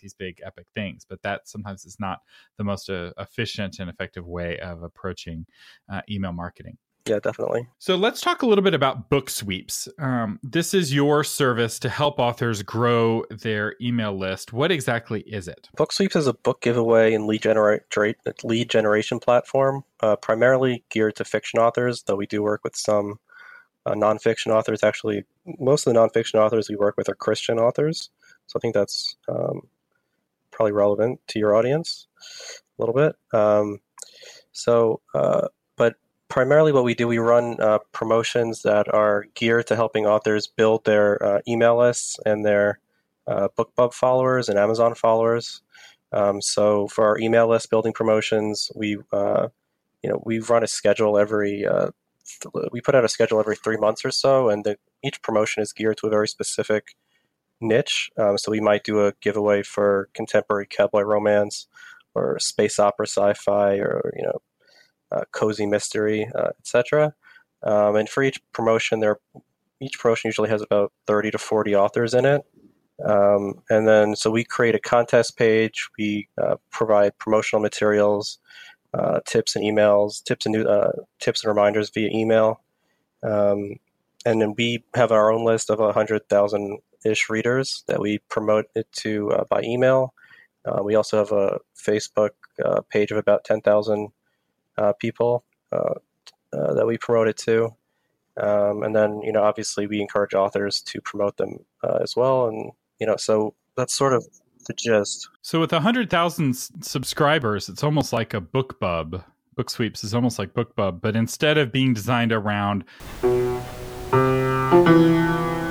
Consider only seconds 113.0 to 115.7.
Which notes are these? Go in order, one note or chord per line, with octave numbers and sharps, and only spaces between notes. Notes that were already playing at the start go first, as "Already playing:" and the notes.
B2
C3
F3
E3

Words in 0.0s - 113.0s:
these big epic things. But that sometimes is not the most uh, efficient and effective way of approaching uh, email marketing. Yeah, definitely. So let's talk a little bit about book sweeps. Um, this is your service to help authors grow their email list. What exactly is it? Book sweeps is a book giveaway and lead generate lead generation platform, uh, primarily geared to fiction authors. Though we do work with some uh, nonfiction authors. Actually, most of the nonfiction authors we work with are Christian authors. So I think that's um, probably relevant to your audience a little bit. Um, so, uh, primarily what we do, we run uh, promotions that are geared to helping authors build their uh, email lists and their uh, BookBub followers and Amazon followers. Um, so for our email list building promotions, we uh, you know we run a schedule every uh, th- we put out a schedule every three months or so, and the, each promotion is geared to a very specific niche. Um, so we might do a giveaway for contemporary cowboy romance or space opera sci-fi or you know cozy mystery, uh, etc. Um, and for each promotion, there each promotion usually has about 30 to 40 authors in it. Um, and then, so we create a contest page. We uh, provide promotional materials, uh, tips and emails, tips and new, uh, tips and reminders via email. Um, and then we have our own list of 100,000 ish readers that we promote it to uh, by email. Uh, we also have a Facebook uh, page of about 10,000 uh, people uh, that we promote it to. Um, and then, you know, obviously we encourage authors to promote them as well. And, you know, so that's sort of the gist. So with 100,000 subscribers, it's almost like a book BookBub. Book Sweeps is almost like BookBub, but instead of being designed around